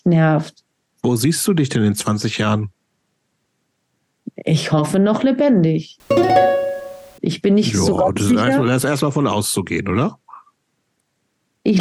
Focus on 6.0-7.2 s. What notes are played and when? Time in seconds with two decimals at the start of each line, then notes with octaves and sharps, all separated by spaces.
6.10 C#5
6.17 F4
6.23 F#4
6.30 F#5
6.36 C#5